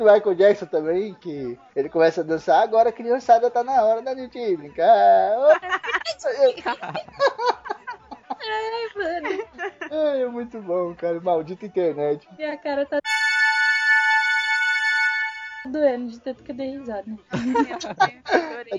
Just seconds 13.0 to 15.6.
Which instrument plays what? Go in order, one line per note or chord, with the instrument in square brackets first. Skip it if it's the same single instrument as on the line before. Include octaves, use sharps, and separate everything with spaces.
[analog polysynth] A5 F#6 A6 C#7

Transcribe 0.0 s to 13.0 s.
do Michael Jackson também, que ele começa a dançar. Agora a criançada tá na hora da gente brincar. Ai, mano. Ai, é muito bom, cara. Maldita internet. Minha cara tá